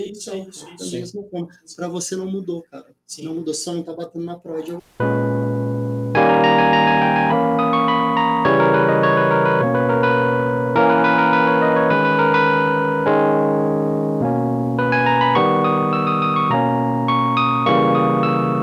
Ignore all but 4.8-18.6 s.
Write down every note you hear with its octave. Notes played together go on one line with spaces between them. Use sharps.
A#2 G#3 C#4 B4
D#3 G3 A#3 C#4 G#5
A#5
A#5
G#5
A#5
G#5
G5
G#5
E3 A#3 C#4 B5
D#6
C#6
B5
A#5
C#3 E3 G3 C#5
A#4
B4
D#5
C#5
B4
A#4
B4
B2 A#3 C#4 C#5
B4
A#4
B4
E3 A#3 C#4 A#4
B4
B4
A#4
B4
C#5
D#5
C#5
D#3 G#3 C#4 B4
B4
A#4
B4
D#3 G#3 C#4
B2 A#3 C#4
B4
G#5
A#5
B5
D#3 G3 B3 C#6
D#6
E6
D#6
D#6
C#6
B2 A#3 C#4 A#5
C#6
D#6
C#3 E3 G3 A#3 C#6
D#6
E6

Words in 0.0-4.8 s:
isso, Excel. é isso, é isso. Não como. Para você não mudou, cara. Sim. Não mudou, só não tá batendo na prod agora.